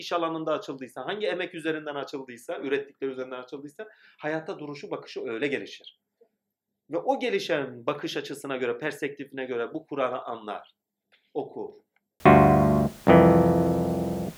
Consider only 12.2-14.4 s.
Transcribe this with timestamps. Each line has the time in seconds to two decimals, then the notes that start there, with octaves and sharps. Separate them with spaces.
12.25 D2 G2 F4 F#4
13.07 C2 F2 E3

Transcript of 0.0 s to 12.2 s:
iş alanında açıldıysa, hangi emek üzerinden açıldıysa, ürettikleri üzerinden açıldıysa hayatta duruşu, bakışı öyle gelişir. Ve o gelişen bakış açısına göre, perspektifine göre bu Kur'an'ı anlar, okur.